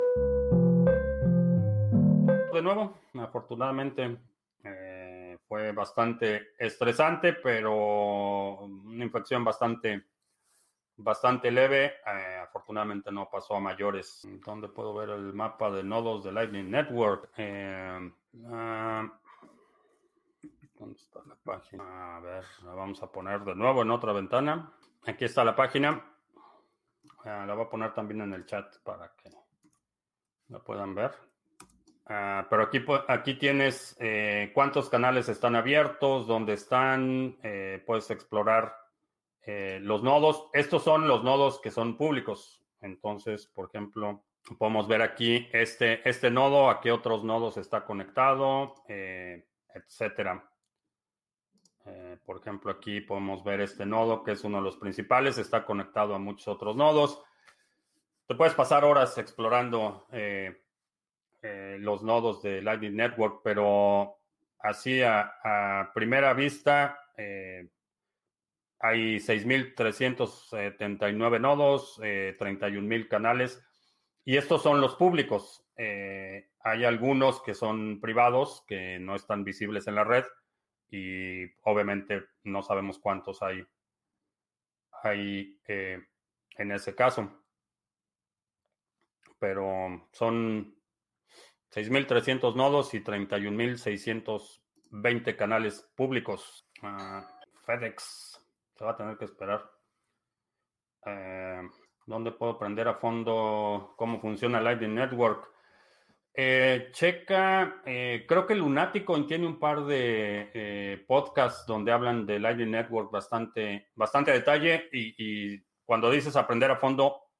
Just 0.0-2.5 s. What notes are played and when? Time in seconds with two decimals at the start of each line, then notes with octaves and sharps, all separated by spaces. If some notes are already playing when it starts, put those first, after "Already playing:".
Already playing: B4
0.16 C#2
0.51 C3 F3
0.87 C#2 C5
1.21 C3 F3
1.57 G#2
1.92 D#3 G3 A#3
2.28 C5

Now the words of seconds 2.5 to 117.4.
de nuevo, afortunadamente. fue bastante estresante, pero una infección bastante bastante leve. Eh, afortunadamente no pasó a mayores. ¿Dónde puedo ver el mapa de nodos de Lightning Network? Eh, ah, ¿Dónde está la página? A ver, la vamos a poner de nuevo en otra ventana. Aquí está la página. Ah, la voy a poner también en el chat para que la puedan ver. Ah, pero aquí, aquí tienes eh, cuántos canales están abiertos, dónde están, puedes explorar eh, los nodos, estos son los nodos que son públicos. Entonces, por ejemplo, podemos ver aquí este, este nodo, a qué otros nodos está conectado, eh, etcétera. Eh, por ejemplo, aquí podemos ver este nodo que es uno de los principales, está conectado a muchos otros nodos. Te puedes pasar horas explorando los nodos de Lightning Network, pero así a, a primera vista, hay 6.379 nodos, eh, 31.000 canales, y estos son los públicos. Eh, hay algunos que son privados, que no están visibles en la red, y obviamente no sabemos cuántos hay, hay eh, en ese caso. Pero son 6.300 nodos y 31.620 canales públicos. Ah, FedEx se va a tener que esperar. Eh, ¿Dónde puedo aprender a fondo cómo funciona Lightning Network? Eh, checa, eh, creo que Lunático tiene un par de podcasts donde hablan de Lightning Network bastante, bastante detalle y, y, cuando dices aprender a fondo,